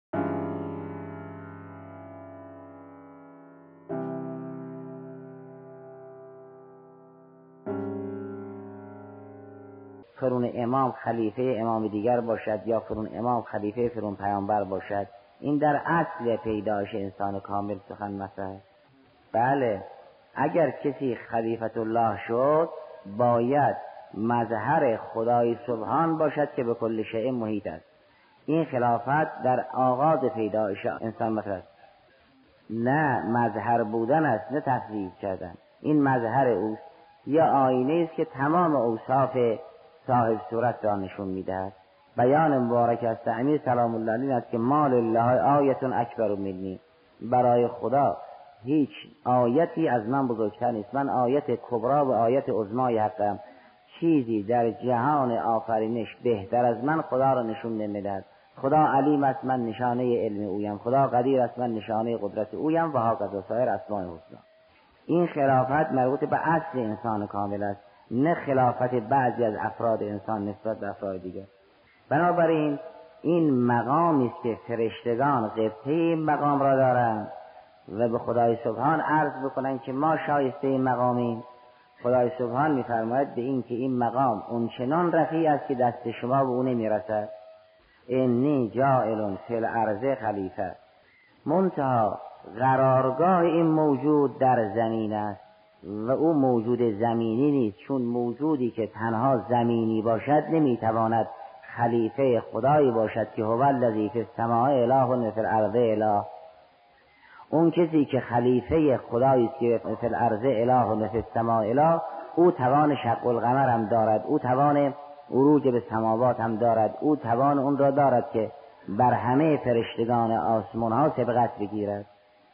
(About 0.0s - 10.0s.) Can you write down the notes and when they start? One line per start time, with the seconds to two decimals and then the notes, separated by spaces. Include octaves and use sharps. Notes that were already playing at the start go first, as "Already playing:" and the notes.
0.13 G2 E3 G#3 C#4 F4
3.89 C3 E3 G3
7.66 G#2 G3 C#4